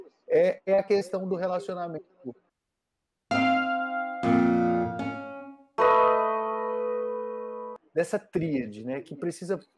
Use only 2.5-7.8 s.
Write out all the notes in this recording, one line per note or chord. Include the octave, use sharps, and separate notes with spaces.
C4 D#4 F5
F2 A#2
C#4
A3 B4 D#5